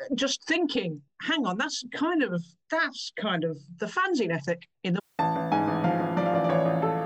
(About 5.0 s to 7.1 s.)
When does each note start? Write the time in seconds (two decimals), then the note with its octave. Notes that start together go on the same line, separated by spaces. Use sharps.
5.19 A1 A5
5.36 A1
5.52 G#2 G#5
5.68 A1
5.84 F3 F5
6.00 A1
6.17 F3 D5
6.26 F5
6.33 A1 D5
6.44 D5
6.49 A1 C#5
6.65 A1
6.82 A4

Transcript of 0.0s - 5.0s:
just thinking, hang on, that's kind of that's kind of the fanzine ethic in the